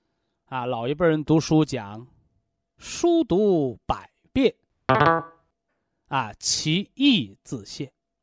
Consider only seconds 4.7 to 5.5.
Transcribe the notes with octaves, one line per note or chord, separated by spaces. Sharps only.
C3
A3
D3
E3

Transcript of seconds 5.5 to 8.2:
啊，其义自现。